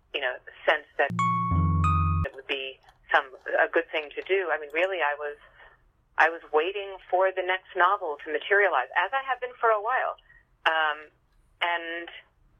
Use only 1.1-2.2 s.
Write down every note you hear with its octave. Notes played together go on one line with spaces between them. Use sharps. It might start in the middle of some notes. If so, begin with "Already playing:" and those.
Already playing: A#2 F3
C#6
F2 D#3
D#6